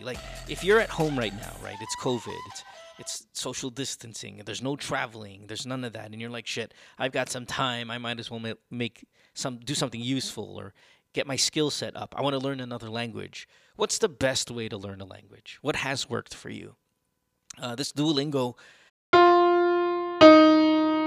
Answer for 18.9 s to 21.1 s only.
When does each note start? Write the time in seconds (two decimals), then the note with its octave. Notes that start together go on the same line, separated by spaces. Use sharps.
19.13 F4
20.21 D#4